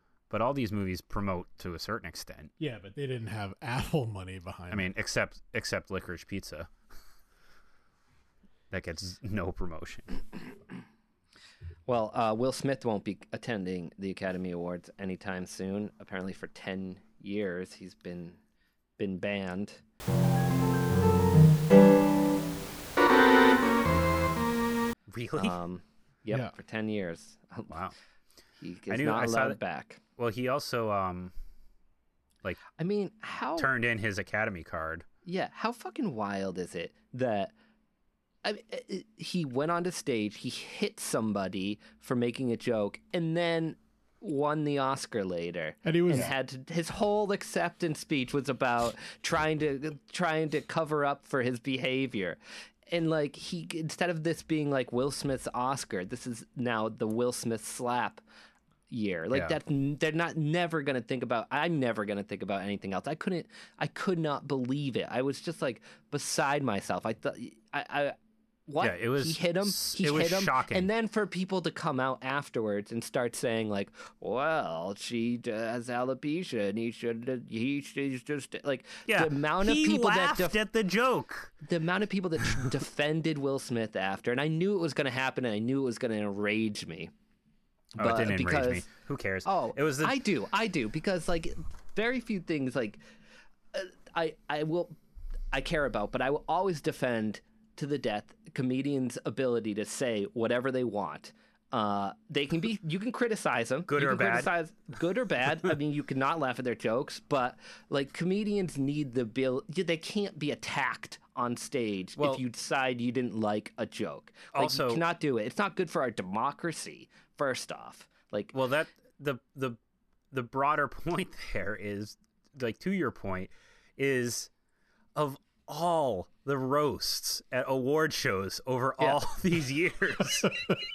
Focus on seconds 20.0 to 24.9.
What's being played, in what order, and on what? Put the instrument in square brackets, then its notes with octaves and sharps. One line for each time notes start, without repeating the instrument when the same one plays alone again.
[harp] F1
G5
G#6
C4
A4
G6
F#2
A4
A#5
D#3
[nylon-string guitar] E3 G3 D4 C#5 D5
[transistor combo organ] D4 F4 F#4 A#4 B4 C#5
B3 C4 F#4 G4 A4 A#4
A#3 C#4
E2 C5
A#3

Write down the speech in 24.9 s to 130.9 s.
Really? Um, yep, Yeah. for ten years. wow. He I is knew- not I saw allowed that- back. Well, he also um like I mean, how turned in his Academy card. Yeah, how fucking wild is it that I mean, it- it- he went onto stage, he hit somebody for making a joke, and then won the Oscar later. And he was- had to, his whole acceptance speech was about trying to trying to cover up for his behavior. And like he instead of this being like Will Smith's Oscar, this is now the Will Smith slap year. Like Yeah. that they're not never going to think about I'm never going to think about anything else. I couldn't I could not believe it. I was just like beside myself. I thought I I what? Yeah, it was he hit him. He it was hit him. shocking. And then for people to come out afterwards and start saying like, "Well, she has alopecia, and he should. He she's just like Yeah, the amount of people that laughed def- at the joke. the amount of people that defended Will Smith after, and I knew it was going to happen, and I knew it was going to enrage me. Oh, But it didn't because- enrage me. Who cares? Oh, it was the I do, I do, because like very few things like uh, I I will I care about, but I will always defend to the death comedians' ability to say whatever they want. Uh, they can be. You can criticize them. Good you or bad. Good or bad. I mean, you cannot laugh at their jokes, but like comedians need the bill. They can't be attacked on stage Well- if you decide you didn't like a joke. Like, Also- you cannot do it. It's not good for our democracy. First off, like well that the the the broader point there is like to your point is of all the roasts at award shows over all these years.